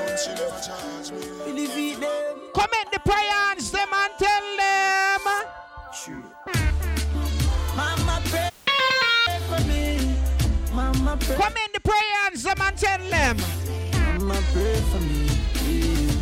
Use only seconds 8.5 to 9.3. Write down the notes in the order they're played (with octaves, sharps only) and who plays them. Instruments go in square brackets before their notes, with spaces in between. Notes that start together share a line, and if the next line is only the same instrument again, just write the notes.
[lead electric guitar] C#5
C5
C5
A#4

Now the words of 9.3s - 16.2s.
Mama pray. Come in the prayer and someone tell them. Mama pray for me.